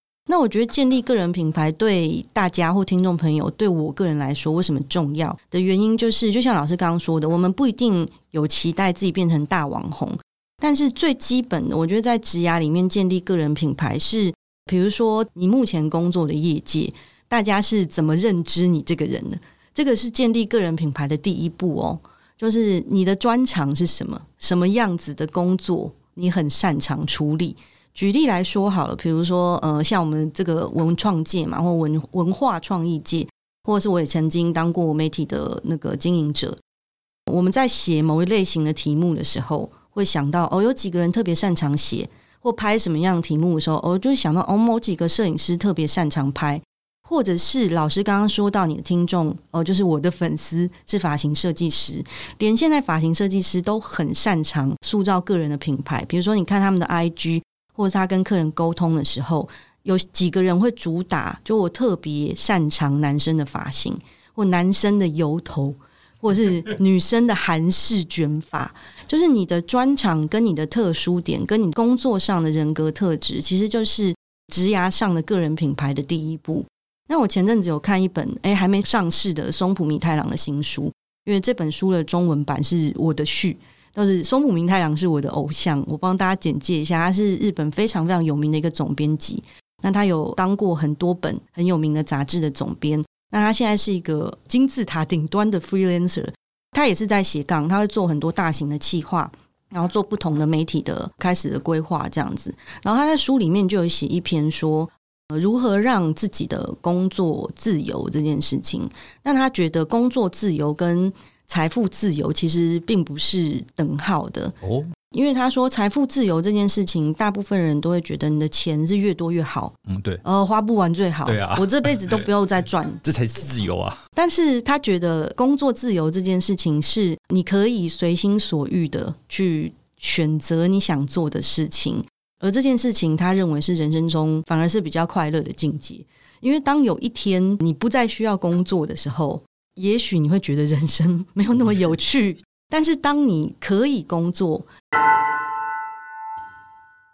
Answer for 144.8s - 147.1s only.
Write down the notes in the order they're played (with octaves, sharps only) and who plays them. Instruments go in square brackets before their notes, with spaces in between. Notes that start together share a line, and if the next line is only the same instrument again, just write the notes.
[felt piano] A5 C6 E6 F#6 B6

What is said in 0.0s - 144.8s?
那我觉得建立个人品牌对大家或听众朋友，对我个人来说，为什么重要的原因，就是就像老师刚刚说的，我们不一定有期待自己变成大网红。但是最基本的，我觉得在职涯里面建立个人品牌是，比如说你目前工作的业界，大家是怎么认知你这个人的？这个是建立个人品牌的第一步哦。就是你的专长是什么？什么样子的工作你很擅长处理？举例来说好了，比如说呃，像我们这个文创界嘛，或文文化创意界，或者是我也曾经当过媒体的那个经营者，我们在写某一类型的题目的时候。会想到哦，有几个人特别擅长写或拍什么样的题目的时候，哦，就会想到哦，某几个摄影师特别擅长拍，或者是老师刚刚说到你的听众哦，就是我的粉丝是发型设计师，连现在发型设计师都很擅长塑造个人的品牌。比如说，你看他们的 IG，或者他跟客人沟通的时候，有几个人会主打，就我特别擅长男生的发型，或男生的油头。或是女生的韩式卷发，就是你的专长跟你的特殊点，跟你工作上的人格特质，其实就是职涯上的个人品牌的第一步。那我前阵子有看一本诶还没上市的松浦弥太郎的新书，因为这本书的中文版是我的序，就是松浦弥太郎是我的偶像，我帮大家简介一下，他是日本非常非常有名的一个总编辑，那他有当过很多本很有名的杂志的总编。那他现在是一个金字塔顶端的 freelancer，他也是在斜杠，他会做很多大型的企划，然后做不同的媒体的开始的规划这样子。然后他在书里面就有写一篇说，如何让自己的工作自由这件事情。那他觉得工作自由跟财富自由其实并不是等号的哦。因为他说，财富自由这件事情，大部分人都会觉得你的钱是越多越好。嗯，对。呃，花不完最好。对啊。我这辈子都不用再赚， 这才是自由啊。但是他觉得工作自由这件事情，是你可以随心所欲的去选择你想做的事情，而这件事情，他认为是人生中反而是比较快乐的境界。因为当有一天你不再需要工作的时候，也许你会觉得人生 没有那么有趣。但是当你可以工作，